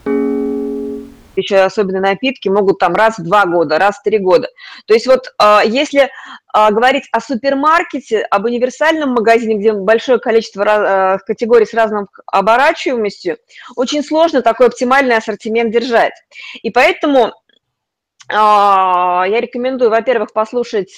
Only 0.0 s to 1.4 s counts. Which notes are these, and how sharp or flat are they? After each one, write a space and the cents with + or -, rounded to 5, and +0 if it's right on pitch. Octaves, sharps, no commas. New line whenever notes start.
A#3 +0 C#4 +0 G#4 +0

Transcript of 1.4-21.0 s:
еще особенные напитки могут там раз в два года, раз в три года. То есть вот а, если а, говорить о супермаркете, об универсальном магазине, где большое количество э, категорий с разной оборачиваемостью, очень сложно такой оптимальный ассортимент держать. И поэтому я рекомендую, во-первых, послушать